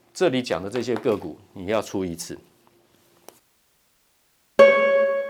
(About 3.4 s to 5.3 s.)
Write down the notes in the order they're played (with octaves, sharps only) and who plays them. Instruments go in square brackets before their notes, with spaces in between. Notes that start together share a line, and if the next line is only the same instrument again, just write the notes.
[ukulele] C#5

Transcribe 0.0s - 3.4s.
这里讲的这些个股，你要出一次。